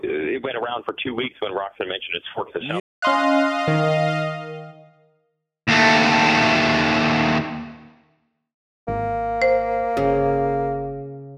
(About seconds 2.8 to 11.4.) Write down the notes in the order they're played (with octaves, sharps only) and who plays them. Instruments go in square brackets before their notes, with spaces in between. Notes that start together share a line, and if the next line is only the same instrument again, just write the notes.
[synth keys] C#4 C6 F#6 [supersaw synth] D#5 F5
[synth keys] D#3
[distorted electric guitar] D#2 A3
[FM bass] G#1 [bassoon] A#3
[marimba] C5
[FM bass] G1 [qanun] C#3